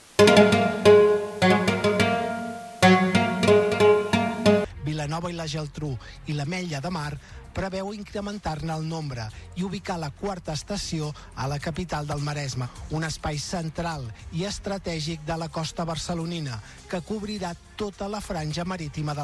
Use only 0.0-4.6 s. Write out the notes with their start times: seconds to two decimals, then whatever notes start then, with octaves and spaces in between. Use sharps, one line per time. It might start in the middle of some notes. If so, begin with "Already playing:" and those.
0.19 G#3
0.27 A#3
0.37 G#3
0.52 A#3
0.85 G#3
1.42 F#3
1.50 G#3
1.68 A#3
1.84 G#3
2.00 A#3
2.83 F#3
3.15 A#3
3.43 A#3
3.48 G#3
3.72 A#3
3.80 G#3
4.13 A#3
4.46 G#3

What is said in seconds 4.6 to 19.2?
Vilanova i la Geltrú i la Mella de Mar, preveu incrementar-ne el nombre i ubicar la quarta estació a la capital del Maresme, un espai central i estratègic de la costa barcelonina que cobrirà tota la franja marítima de